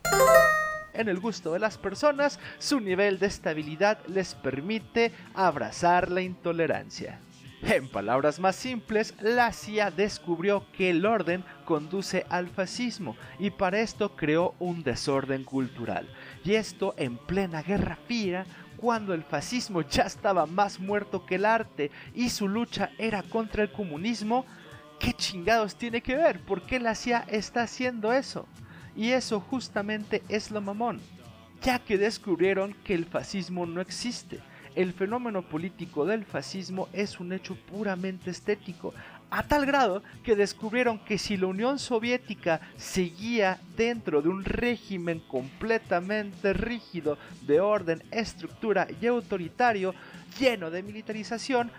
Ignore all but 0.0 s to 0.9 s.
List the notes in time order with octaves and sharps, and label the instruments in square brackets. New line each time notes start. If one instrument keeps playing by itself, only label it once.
[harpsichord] F5
G4
C5
E5
D#5